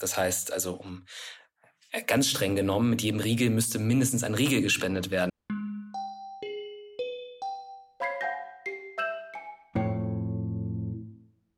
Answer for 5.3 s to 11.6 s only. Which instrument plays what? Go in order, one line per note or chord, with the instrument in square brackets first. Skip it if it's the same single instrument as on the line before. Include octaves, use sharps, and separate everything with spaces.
[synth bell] G#3
G5
G#4
B4
G5
[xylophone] C#5 F5 B5 G#6 B6 C7
F5 F#5 G#5 G6 A#6
G4 C7
E5 E6 G6 E7 F#7
G#5 C#7
[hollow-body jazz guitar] F2 A2 C#5